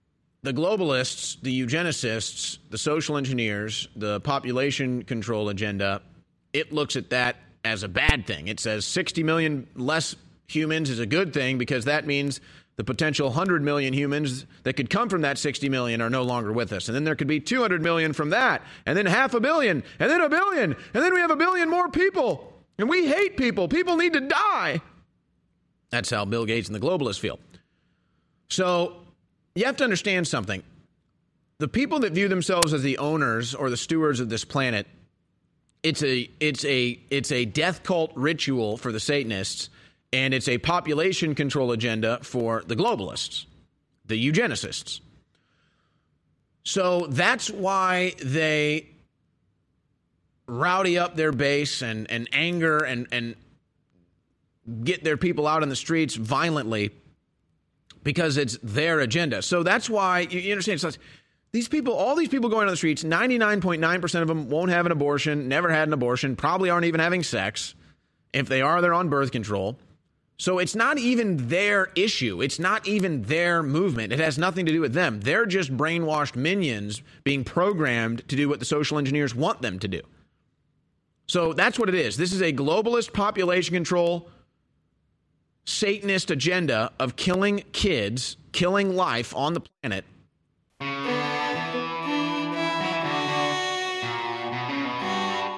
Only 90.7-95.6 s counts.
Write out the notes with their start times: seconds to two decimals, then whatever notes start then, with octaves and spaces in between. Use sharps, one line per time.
90.81 C#3
91.06 D3 B3
91.55 E3
92.05 D4
92.54 E4
92.81 F#3
92.92 E3
93.03 D3 F#4
93.28 D3
94.03 A#2
94.52 B2
94.69 C#3
94.85 B2
95.01 G2 F#4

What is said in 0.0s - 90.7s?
the globalists, the eugenicists, the social engineers, the population control agenda, it looks at that as a bad thing. It says 60 million less humans is a good thing because that means the potential 100 million humans that could come from that 60 million are no longer with us. And then there could be 200 million from that, and then half a billion, and then a billion, and then we have a billion more people. And we hate people. People need to die. That's how Bill Gates and the globalists feel. So you have to understand something. The people that view themselves as the owners or the stewards of this planet, it's a it's a it's a death cult ritual for the Satanists, and it's a population control agenda for the globalists, the eugenicists. So that's why they rowdy up their base and, and anger and, and get their people out in the streets violently because it's their agenda. So that's why you, understand. These people, all these people going on the streets, 99.9% of them won't have an abortion, never had an abortion, probably aren't even having sex. If they are, they're on birth control. So it's not even their issue. It's not even their movement. It has nothing to do with them. They're just brainwashed minions being programmed to do what the social engineers want them to do. So that's what it is. This is a globalist population control Satanist agenda of killing kids, killing life on the planet.